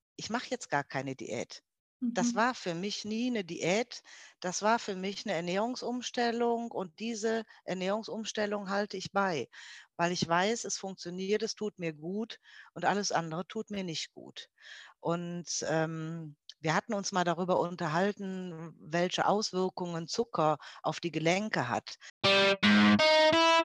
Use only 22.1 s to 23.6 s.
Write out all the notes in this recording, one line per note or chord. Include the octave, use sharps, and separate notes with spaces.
G3
G#2
D#4
E4